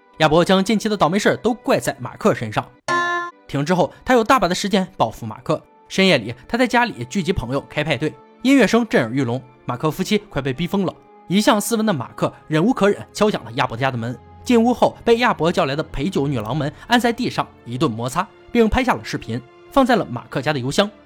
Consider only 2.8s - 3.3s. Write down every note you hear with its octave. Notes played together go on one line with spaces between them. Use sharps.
F4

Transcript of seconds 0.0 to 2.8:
亚伯将近期的倒霉事都怪在马克身上。